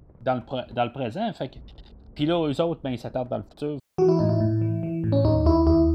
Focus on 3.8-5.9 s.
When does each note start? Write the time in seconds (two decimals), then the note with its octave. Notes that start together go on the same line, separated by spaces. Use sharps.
3.98 E3 F#4
4.09 E4
4.19 A2 D#4
4.29 E4
4.40 A2
4.61 E3
4.83 E3
5.04 A2
5.12 C#4
5.24 D#2 D#4
5.45 D#2 E4
5.67 D#2 E4